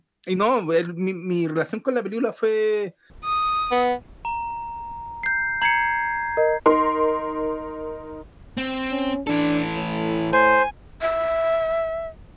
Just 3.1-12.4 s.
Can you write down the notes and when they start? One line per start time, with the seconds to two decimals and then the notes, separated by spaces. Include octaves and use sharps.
3.24 D#6
3.72 B3
4.25 A#5
5.23 G6 C7
5.62 A#5 G#6 C7 C#7 F#7
6.37 A#4 D#5
6.66 D#4 A#4 C6
8.57 C4
8.91 C#4
9.27 E3 D4 A4
9.77 A2
10.33 C5 G#5
11.01 E5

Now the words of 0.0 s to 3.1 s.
y no, el- mi, mi relación con la película fue,